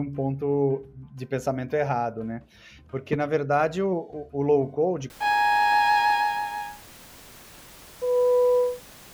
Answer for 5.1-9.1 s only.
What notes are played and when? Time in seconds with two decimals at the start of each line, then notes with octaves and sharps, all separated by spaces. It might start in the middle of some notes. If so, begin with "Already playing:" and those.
5.22 G#5 A#5
8.03 B4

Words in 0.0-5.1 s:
um ponto de pensamento errado, né? Porque, na verdade, o, o, o, low code,